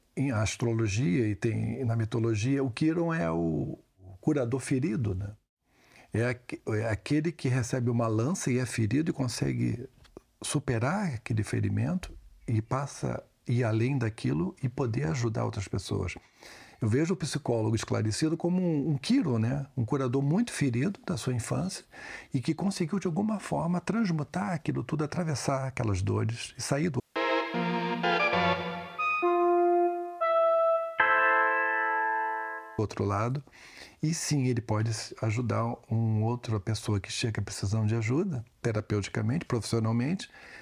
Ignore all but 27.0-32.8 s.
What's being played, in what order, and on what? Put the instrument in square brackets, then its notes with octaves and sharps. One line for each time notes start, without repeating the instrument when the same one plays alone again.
[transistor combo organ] E4 G#4 A#4 C5
F3 A#3
F4 G#4 A4 B4 F5 G5
G#4 D5 D6
F#2 F3 B4 C#5 F5 A5
[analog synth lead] D#6
F4
E5
[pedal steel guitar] E4 A4 C5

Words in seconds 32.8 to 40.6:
outro lado. E sim, ele pode ajudar uma outra pessoa que chega precisando de ajuda, terapeuticamente, profissionalmente,